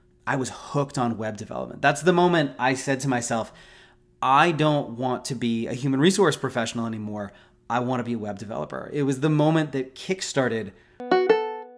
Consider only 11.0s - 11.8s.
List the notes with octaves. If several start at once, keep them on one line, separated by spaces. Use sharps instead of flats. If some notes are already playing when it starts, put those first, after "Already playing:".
Already playing: B3
F#4
A4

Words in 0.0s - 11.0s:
I was hooked on web development. That's the moment I said to myself, I don't want to be a human resource professional anymore. I want to be a web developer. It was the moment that kickstarted